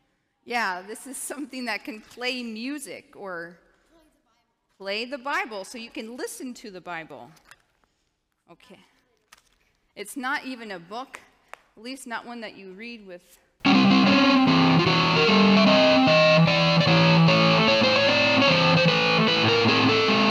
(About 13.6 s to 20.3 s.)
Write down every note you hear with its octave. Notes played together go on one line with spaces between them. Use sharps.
G3 C#4
C4
C4
C4 C#4
E3 C4
F4
E3 F#4
A#4
G3 A4
E5
C4 D#5
E3 D#5
E3 D5
D5
E3 C#5
A3 C#5
A2 C#5
C5
C#5
C4 D5
C#5
E3 C5
C5
A3 B4
A2 B4
A#4
C4 G#4
A4
G#3